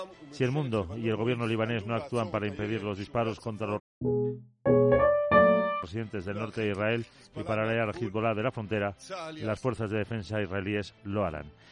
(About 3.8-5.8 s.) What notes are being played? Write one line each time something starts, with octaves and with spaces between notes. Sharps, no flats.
B2 G#3
B2 G#3 C#5
C#5
D5
A#2 F#3 A3 D5